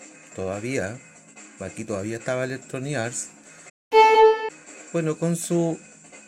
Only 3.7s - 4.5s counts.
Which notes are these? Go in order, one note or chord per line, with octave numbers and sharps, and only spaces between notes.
A4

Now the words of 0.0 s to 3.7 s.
todavía, aquí todavía estaba Electronic Arts,